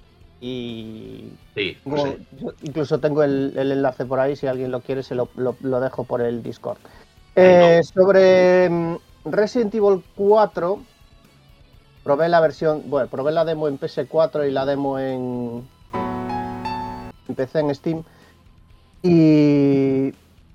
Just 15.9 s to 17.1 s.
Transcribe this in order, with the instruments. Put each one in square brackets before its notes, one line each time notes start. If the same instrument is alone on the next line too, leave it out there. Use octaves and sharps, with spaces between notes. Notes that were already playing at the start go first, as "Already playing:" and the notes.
[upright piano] A2 F#3 B3 F#4 A4 [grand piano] B5
[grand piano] G#5
A5